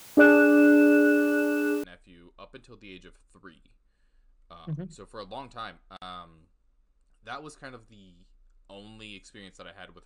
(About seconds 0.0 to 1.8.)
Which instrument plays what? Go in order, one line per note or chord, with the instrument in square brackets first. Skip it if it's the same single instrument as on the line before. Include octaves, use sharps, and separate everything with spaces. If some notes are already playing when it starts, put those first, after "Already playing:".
[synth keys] D4 G#4 D5 F#6 E7